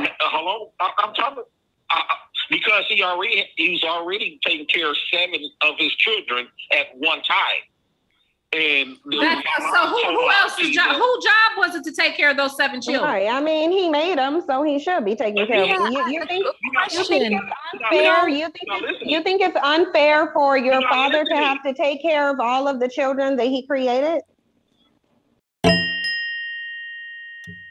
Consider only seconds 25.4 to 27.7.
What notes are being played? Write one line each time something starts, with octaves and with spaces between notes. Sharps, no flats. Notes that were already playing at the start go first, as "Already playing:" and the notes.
F2 E4 A#6 F7 G7
A#6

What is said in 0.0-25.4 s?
Uh, hello? I, I'm talking because he already he was already taking care of seven of his children at one time. And That's, so who, who else's job? Who job was it to take care of those seven children? Right. I mean, he made them, so he should be taking care yeah, of them. You, you, think, you think it's unfair? You think you think it's unfair for your father to have to take care of all of the children that he created?